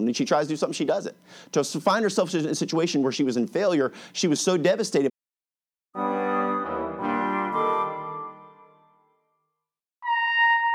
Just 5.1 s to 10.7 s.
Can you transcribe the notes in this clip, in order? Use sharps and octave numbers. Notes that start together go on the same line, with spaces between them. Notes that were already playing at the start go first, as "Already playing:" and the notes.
G3 B3 C#4 D4 D#6
D#2 E3
A#2 G3 D4 C6
D#3 A4 B5 C6 D6
A#5